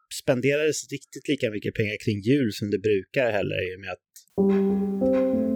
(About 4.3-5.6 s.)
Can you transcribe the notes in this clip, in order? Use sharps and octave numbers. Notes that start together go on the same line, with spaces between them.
G3
G4
C4
A3